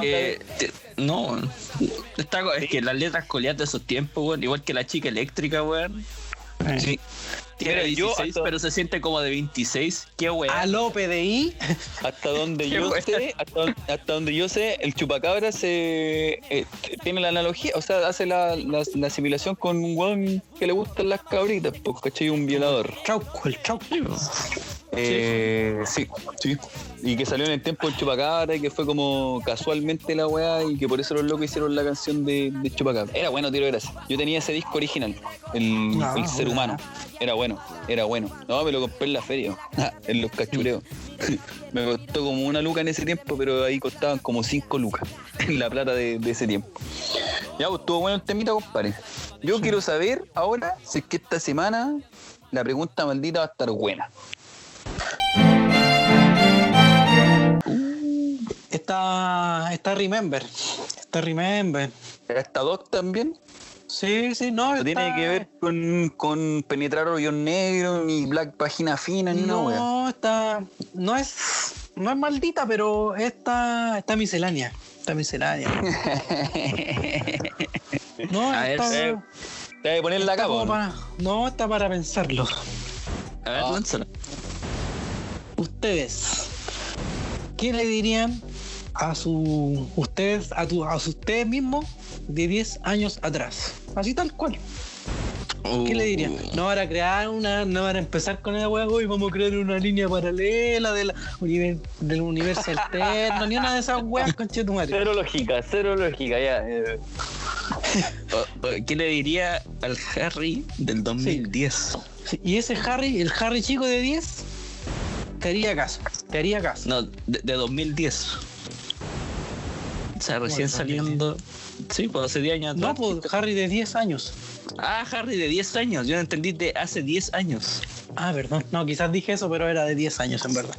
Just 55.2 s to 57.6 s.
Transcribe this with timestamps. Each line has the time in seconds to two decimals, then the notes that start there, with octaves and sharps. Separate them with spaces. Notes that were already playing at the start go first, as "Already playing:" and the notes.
Already playing: G5
55.36 A2 E3 A3 C4
55.71 D3 A3 C4 F5
56.04 D3 F3 A3 C4
56.38 C3 G3 D4 F5
56.73 A2 E3 A3 C4 G5
57.07 E3 A#3 D4 A#5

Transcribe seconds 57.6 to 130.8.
Está, está Remember. Está Remember. ¿Esta Doc también? Sí, sí, no. No está- tiene que ver con, con penetrar hoyo negro, ni black página fina, ni una wea. No, está. No es. No es maldita, pero está. Está miscelánea. Está miscelánea. No, A ver, está, eh, Te voy a poner la capa. como ¿o no? para- no, está para pensarlo. A ver, Ah. lánzala. Ustedes, ¿qué le dirían a su ustedes a tu a ustedes mismos de 10 años atrás? Así tal cual. ¿Qué le dirían? No van a crear una, no van a empezar con esa weá, hoy vamos a crear una línea paralela de la del universo alterno, ni una de esas weas, conchetumare. Cero lógica, cero lógica, ya. eh. ¿Qué le diría al Harry del 2010? Sí, Y ese Harry, el Harry chico de 10, te haría caso, te haría caso. No, de, de 2010. O sea, recién saliendo. Sí, pues hace 10 años No, atrás. pues Harry de 10 años. Ah, Harry de 10 años. Yo no entendí de hace 10 años. Ah, perdón. No, quizás dije eso, pero era de 10 años en verdad.